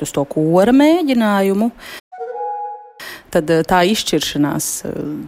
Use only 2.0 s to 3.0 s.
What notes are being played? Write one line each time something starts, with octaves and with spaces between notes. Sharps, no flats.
F#5
A#4
B4
G#5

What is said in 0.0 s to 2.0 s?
uz to kora mēģinājumu,